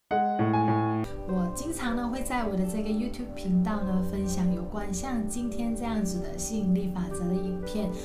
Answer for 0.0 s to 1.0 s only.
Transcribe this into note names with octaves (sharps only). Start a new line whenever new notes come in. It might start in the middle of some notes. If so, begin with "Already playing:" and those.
G#3 F#5
A2
G#5
A2